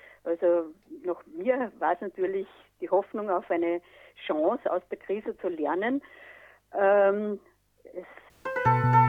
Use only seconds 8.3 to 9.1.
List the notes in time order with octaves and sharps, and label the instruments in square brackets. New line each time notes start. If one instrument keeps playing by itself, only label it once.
[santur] C5
B4
[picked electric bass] B2 [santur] A4
[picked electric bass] B2
[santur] A4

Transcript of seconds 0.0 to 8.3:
Also noch mir war es natürlich die Hoffnung auf eine Chance aus der Krise zu lernen. Ähm, es,